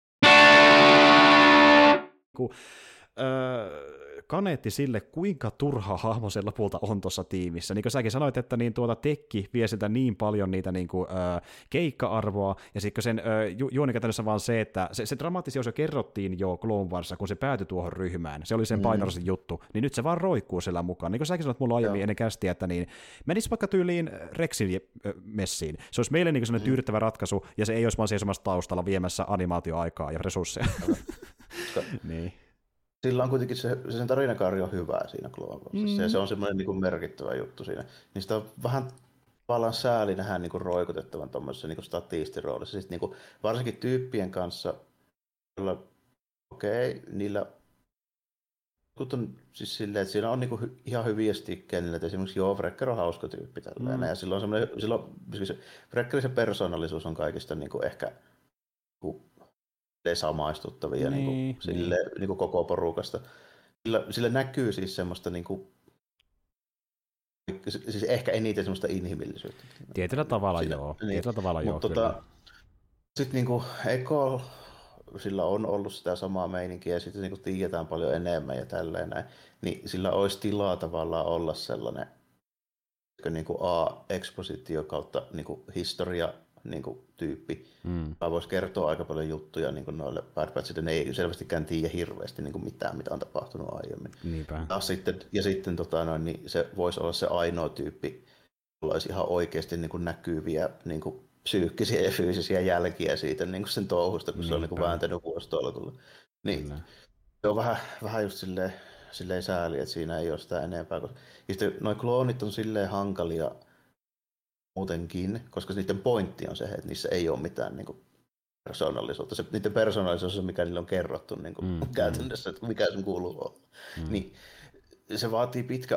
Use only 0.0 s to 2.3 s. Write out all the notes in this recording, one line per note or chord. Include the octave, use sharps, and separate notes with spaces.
D4 F#4